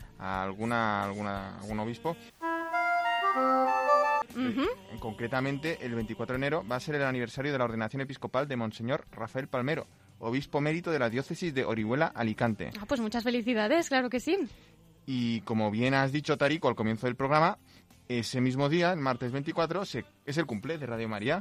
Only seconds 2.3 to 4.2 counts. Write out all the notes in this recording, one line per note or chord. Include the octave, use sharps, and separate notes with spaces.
E4
F5
A#5
G4
C4
A5
D5
A5